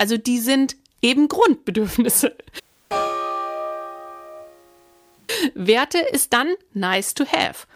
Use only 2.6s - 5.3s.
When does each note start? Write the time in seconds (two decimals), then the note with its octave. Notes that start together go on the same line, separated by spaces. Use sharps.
2.91 C#4 F4 G#4 D#5 G5 D6